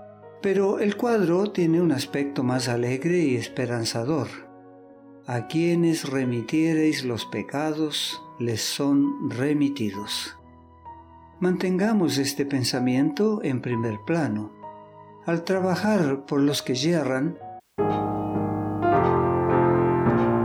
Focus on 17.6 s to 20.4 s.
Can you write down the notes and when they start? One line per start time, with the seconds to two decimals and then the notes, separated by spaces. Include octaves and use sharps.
17.78 A#1 G#2 D#3 G#4
18.35 A#1 G#2 D#3
18.82 F4
18.92 F1 F2 C3 F3 G4
19.49 F1 F2 C3 F3
20.06 A#1 A#2 F3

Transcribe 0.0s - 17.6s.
Pero el cuadro tiene un aspecto más alegre y esperanzador. A quienes remitiereis los pecados, les son remitidos. Mantengamos este pensamiento en primer plano. Al trabajar por los que yerran,